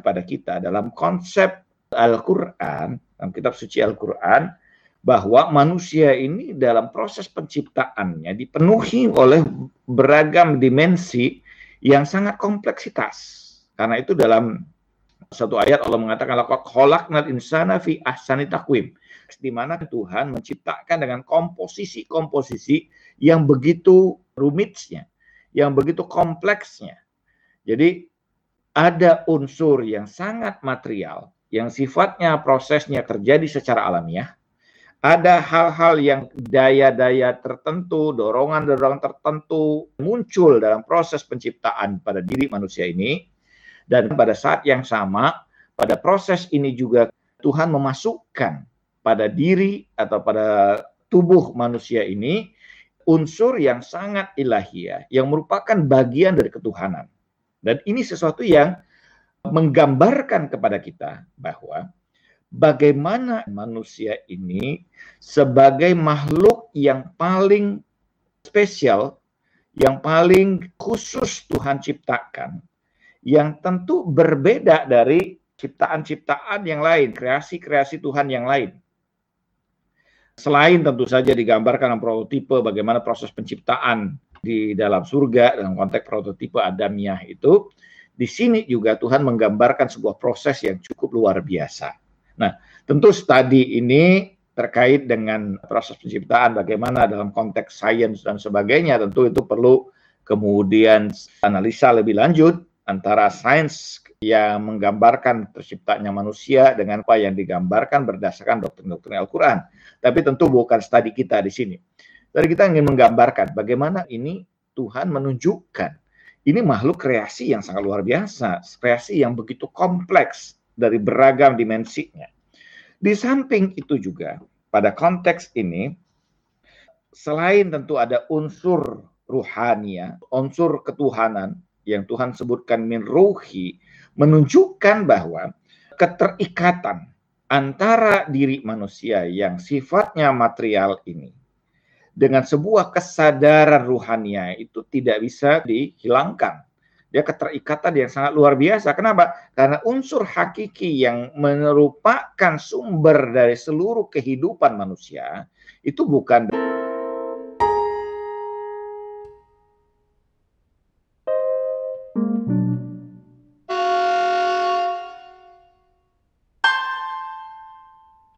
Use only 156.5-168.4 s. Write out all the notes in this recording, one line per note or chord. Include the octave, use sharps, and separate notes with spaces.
C4 E4 A4 A#4
G#4 A#5
C5 D#5
G#3 A#3
B2 F#3 D4
F#4 F5
A5 C6 G6